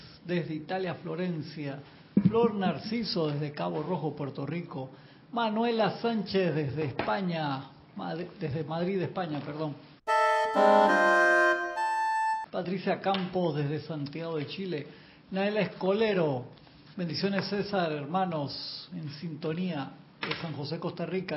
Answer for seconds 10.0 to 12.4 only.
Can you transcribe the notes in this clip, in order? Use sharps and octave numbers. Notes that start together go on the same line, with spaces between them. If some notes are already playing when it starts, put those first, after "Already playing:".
A4 D#5 E5 A5
G3 G#3 C4 D4
F4 C5 D#5
A5